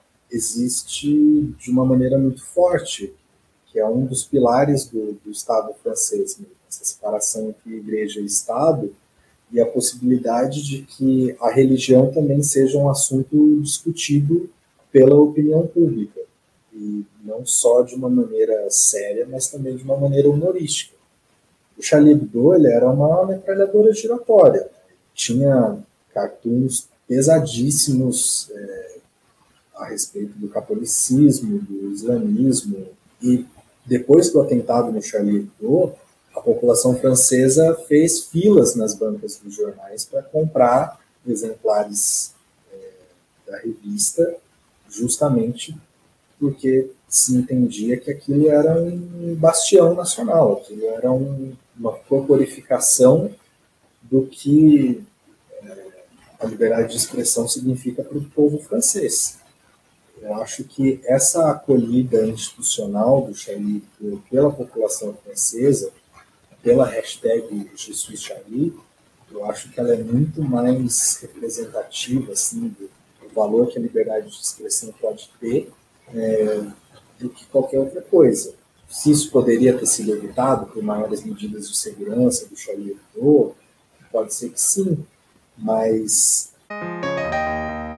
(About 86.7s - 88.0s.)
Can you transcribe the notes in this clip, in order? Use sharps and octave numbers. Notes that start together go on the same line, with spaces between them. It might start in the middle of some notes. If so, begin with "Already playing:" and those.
Already playing: G#3 D#5
F3
C#3 C#5
D#5
D#2
D#5 G5
D#2
D#2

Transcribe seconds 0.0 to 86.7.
existe de uma maneira muito forte, que é um dos pilares do, do Estado francês, essa separação entre igreja e Estado, e a possibilidade de que a religião também seja um assunto discutido pela opinião pública. E não só de uma maneira séria, mas também de uma maneira humorística. O Charlie Hebdo ele era uma metralhadora giratória, tinha cartoons pesadíssimos é, a respeito do catolicismo, do islamismo. E depois do atentado no Charlie Hebdo, a população francesa fez filas nas bancas dos jornais para comprar exemplares é, da revista, justamente porque se entendia que aquilo era um bastião nacional, aquilo era um, uma corporificação do que é, a liberdade de expressão significa para o povo francês. Eu acho que essa acolhida institucional do Charlie pela população francesa pela hashtag Jesus Charlie, eu acho que ela é muito mais representativa assim, do, do valor que a liberdade de expressão pode ter é, do que qualquer outra coisa. Se isso poderia ter sido evitado por maiores medidas de segurança do Charlie Hebdo, pode ser que sim, mas